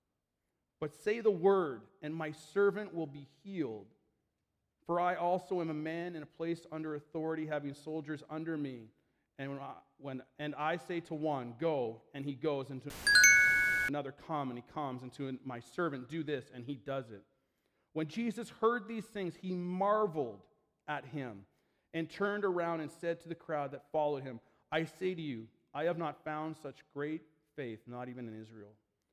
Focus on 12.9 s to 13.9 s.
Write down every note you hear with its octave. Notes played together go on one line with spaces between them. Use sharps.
G#6
F#6
C#7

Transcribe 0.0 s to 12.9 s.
But say the word, and my servant will be healed. For I also am a man in a place under authority, having soldiers under me. And when, I, when and I say to one, Go, and he goes, and to